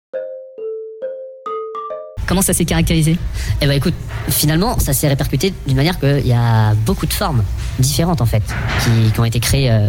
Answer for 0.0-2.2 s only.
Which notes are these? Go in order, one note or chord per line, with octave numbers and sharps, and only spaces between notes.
C5 D#5
A4
C5 D#5
A4 D#6
D6
C5 D#5